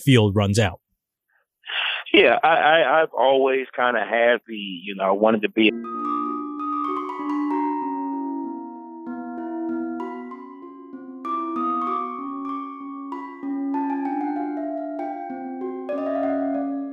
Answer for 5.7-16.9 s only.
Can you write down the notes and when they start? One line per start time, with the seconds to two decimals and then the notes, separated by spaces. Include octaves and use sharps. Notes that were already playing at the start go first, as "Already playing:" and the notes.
Already playing: A#3 F4
5.84 D#6
5.94 D4 D#6
6.05 D6
6.26 F#4 D6
6.57 D4 D#6
6.72 D6
6.84 F#4 C#6
6.97 C6
7.09 B5
7.19 D4
7.30 B5
7.51 F#4 A#5
7.82 C#4
8.13 E4
8.44 B3
8.76 E4
9.06 B3
9.38 E4
9.69 B3
10.00 F#4 B5
10.31 C#4 C6
10.62 F4
10.93 C4
11.25 E4 D6
11.56 B3 D#6
11.82 C#6
11.87 F#4 D6
12.18 C#4
12.45 D6
12.49 F#4 C#6
12.80 C#4
13.12 F4 B5
13.43 C#4
13.74 F4 A5
13.90 G#5
14.05 D4 G5
14.21 F#5
14.36 F#4 F5
14.57 E5
14.68 D4
14.78 F5
14.99 F4 G5
15.30 C4
15.61 F#4
15.89 D5
15.93 C#4
15.98 D#5
16.06 E5
16.15 F5
16.23 C#4 F#5
16.54 A3 D5